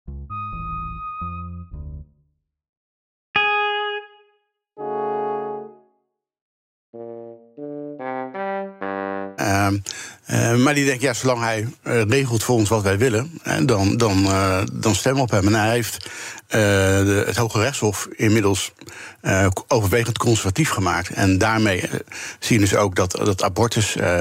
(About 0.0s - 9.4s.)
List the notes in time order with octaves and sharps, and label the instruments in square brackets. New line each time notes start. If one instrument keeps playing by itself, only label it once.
[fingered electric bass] C#2
[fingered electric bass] G#2 [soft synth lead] D#6
[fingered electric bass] D#1 A1 E3
F2
F1 D2
[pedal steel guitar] G#4
[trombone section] C#3 A3 D#4 F#4 G#4
[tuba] A#2
D3
C3
G3
G2